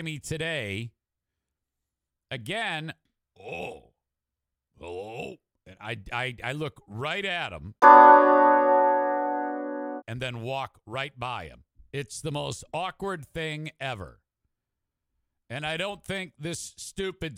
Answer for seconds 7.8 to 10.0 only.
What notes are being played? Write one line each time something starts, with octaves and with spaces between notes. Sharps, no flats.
B3 D4 F#4 C#5